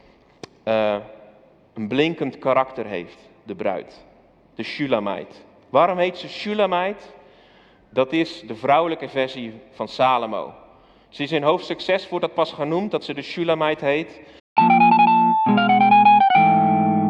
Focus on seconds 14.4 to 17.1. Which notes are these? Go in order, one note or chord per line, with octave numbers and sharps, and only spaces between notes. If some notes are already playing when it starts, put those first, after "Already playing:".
A#2 F3 A#3 A5
G5
G#5
A5
G#5
A5
B2 G#3
F5
F#5
G5
G#5
G#5
G5
F#5
G#2 E3 A3 G5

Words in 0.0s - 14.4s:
uh, een blinkend karakter heeft, de bruid, de Shulamite. Waarom heet ze Shulamite? Dat is de vrouwelijke versie van Salomo. Ze is in hoofdstuk 6 wordt dat pas genoemd, dat ze de Shulamite heet.